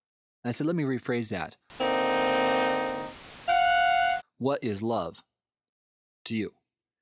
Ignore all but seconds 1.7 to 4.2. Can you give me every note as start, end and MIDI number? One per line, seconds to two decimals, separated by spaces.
1.80 3.09 50
1.80 3.09 58
1.80 3.09 60
1.80 3.09 63
3.49 4.15 77
3.49 4.15 78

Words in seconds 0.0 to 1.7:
And I said, let me rephrase that.